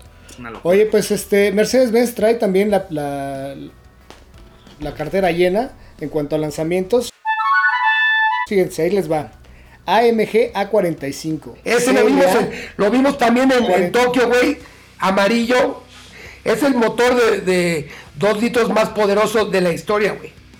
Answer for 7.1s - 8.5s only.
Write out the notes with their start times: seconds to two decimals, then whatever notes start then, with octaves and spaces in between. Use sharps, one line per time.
7.25 A5
7.39 E6
7.43 C#6
7.53 F#6
7.63 A6
7.68 A5
7.72 B5
7.81 A5
8.30 B5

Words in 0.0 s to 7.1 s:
Oye, pues este Mercedes-Benz trae también la, la, la cartera llena en cuanto a lanzamientos.